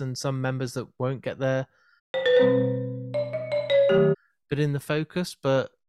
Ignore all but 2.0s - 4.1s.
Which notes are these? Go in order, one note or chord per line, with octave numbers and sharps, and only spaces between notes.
C5
B4
B2 G3 C4 C5
D5
D#5
D5
C#5
D#3 F#3 A3 G4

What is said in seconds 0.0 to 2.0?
and some members that won't get there,